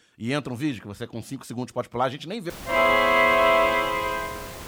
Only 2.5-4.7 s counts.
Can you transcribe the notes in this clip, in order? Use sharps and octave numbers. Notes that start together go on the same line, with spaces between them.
B3 E4 G#4 C5 C#5 E5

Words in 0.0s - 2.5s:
e entra um vídeo que você com 5 segundos pode pular, a gente nem vê